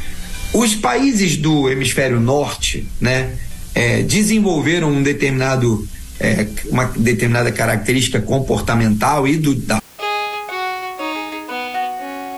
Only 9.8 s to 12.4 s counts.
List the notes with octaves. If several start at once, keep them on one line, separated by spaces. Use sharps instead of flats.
G#4 D#5
F#4 F#5
D#4 C#5
G#4
G#4
B3 B4
F#4
C#4